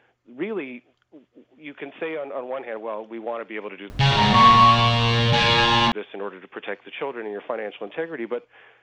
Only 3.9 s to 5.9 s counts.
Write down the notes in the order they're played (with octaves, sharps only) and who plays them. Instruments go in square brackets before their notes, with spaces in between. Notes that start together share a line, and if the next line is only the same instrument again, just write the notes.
[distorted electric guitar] C#3 [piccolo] G#5
[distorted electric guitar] A#2
[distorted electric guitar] G#2 [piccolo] A#5
[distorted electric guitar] A#2 [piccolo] C#6
[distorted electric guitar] A#2 [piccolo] G#5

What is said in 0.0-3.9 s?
really, you can say on, on one hand, well, we want to be able to do